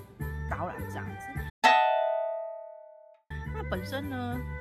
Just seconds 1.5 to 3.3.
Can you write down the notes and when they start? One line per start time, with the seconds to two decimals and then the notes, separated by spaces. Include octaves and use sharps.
1.64 D#5 E5 F#5 A5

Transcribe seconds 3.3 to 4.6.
那本身呢，